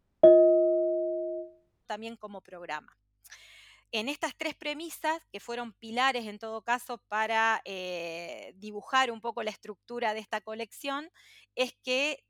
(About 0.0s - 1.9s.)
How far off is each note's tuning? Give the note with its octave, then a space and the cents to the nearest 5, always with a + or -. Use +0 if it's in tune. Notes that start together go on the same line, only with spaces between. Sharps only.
F4 +0 D#5 +25